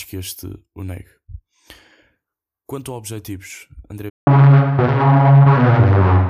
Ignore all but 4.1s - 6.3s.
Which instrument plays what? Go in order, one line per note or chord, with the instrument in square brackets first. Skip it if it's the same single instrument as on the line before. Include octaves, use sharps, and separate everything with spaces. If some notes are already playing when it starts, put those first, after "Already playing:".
[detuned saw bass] C#3
B2
C#3
C#3
B2
A#2
G2
F#2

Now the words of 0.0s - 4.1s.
que este o negue. Quanto a objetivos, André